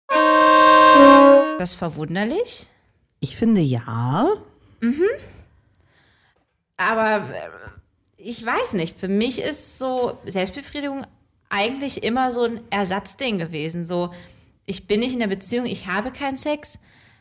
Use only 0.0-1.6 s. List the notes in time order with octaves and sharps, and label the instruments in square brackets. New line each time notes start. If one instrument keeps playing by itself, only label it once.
[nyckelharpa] D#4 C#5 [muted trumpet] C5
[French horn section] C#4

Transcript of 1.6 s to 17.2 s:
das verwunderlich? Ich finde ja. Aber äh, ich weiß nicht, für mich ist so Selbstbefriedigung eigentlich immer so ein Ersatzding gewesen. So, ich bin nicht in der Beziehung, ich habe keinen Sex,